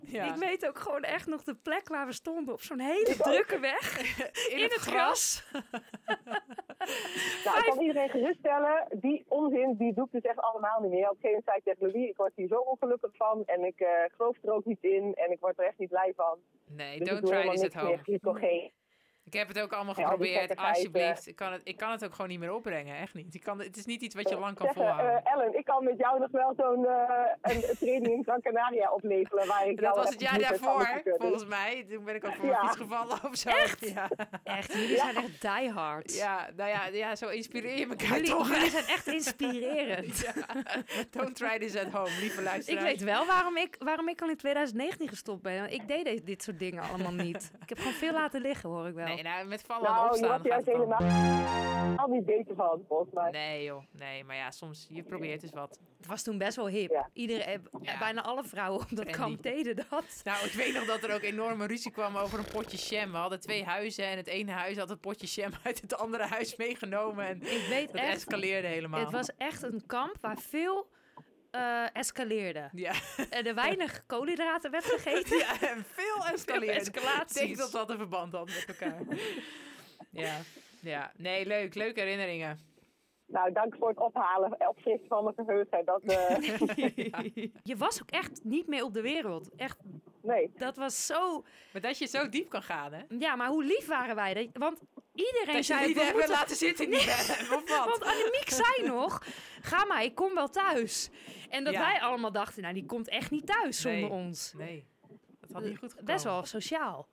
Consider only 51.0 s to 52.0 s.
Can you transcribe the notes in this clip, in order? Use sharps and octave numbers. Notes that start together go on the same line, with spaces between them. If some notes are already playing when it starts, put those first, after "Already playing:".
Already playing: F2 F3
G#5
A#5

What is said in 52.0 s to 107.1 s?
helemaal niet beter van, volgens mij. Nee joh, nee, maar ja, soms, je probeert eens wat. Het was toen best wel hip. Ja. Iedereen, Ja. Bijna alle vrouwen op dat kamp deden dat. Nou, ik weet nog dat er ook enorme ruzie kwam over een potje jam. We hadden twee huizen en het ene huis had het potje jam uit het andere huis meegenomen. En Ik weet dat echt, escaleerde helemaal. het was echt een kamp waar veel eh, escaleerde. Ja, En er weinig koolhydraten werd gegeten. ja en veel escaleerde. escalaties. Ik denk dat dat een verband had met elkaar. Ja, ja. Nee, leuk. Leuke herinneringen. Nou, dank voor het ophalen, opfrissen van mijn geheugen. Dat, eh, Je was ook echt niet meer op de wereld. Echt, nee. dat was zo... Maar dat je zo diep kan gaan, hè? Ja, maar hoe lief waren wij? Dat- Want iedereen Dat je zei... niet we hebben moeten- laten zitten bed. Of wat? Want Annemiek zei nog, ga maar, ik kom wel thuis. En dat Ja. wij allemaal dachten, nou, die komt echt niet thuis zonder Nee. ons. Nee, dat had niet goed gekomen. Best wel sociaal.